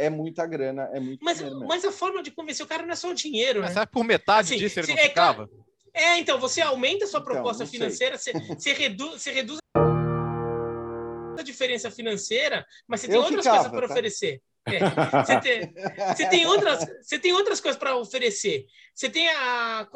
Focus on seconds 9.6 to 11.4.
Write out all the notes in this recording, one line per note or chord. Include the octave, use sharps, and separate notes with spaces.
D#2 A#2 A#3 D5 D#6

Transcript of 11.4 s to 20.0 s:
a diferença financeira, mas você tem Eu outras ficava, coisas para tá? oferecer. É, você, tem, você, tem, outras, você tem outras coisas para oferecer. Você tem a.